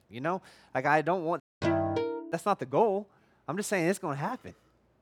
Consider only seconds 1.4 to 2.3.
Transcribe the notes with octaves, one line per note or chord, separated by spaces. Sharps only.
G2 D#3 E4
A#4